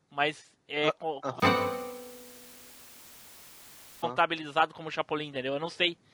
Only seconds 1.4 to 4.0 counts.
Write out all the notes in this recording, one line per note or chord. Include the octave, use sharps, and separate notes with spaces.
B3 C4 A4 D5 F#5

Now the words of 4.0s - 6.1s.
contabilizado como Chapolin, entendeu? Eu não sei.